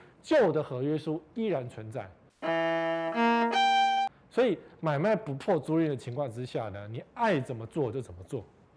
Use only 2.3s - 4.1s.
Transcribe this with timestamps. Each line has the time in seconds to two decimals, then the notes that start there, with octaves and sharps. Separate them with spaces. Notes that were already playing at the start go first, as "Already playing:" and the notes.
2.43 E3
3.14 A#3
3.53 G5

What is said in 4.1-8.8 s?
所以买卖不破租赁的情况之下呢，你爱怎么做就怎么做，